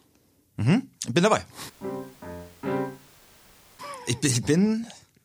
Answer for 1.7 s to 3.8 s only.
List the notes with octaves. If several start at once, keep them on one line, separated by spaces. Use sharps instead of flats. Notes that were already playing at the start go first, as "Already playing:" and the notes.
C#3 G3 C4 G4
F2
C#3 G3 C4 G4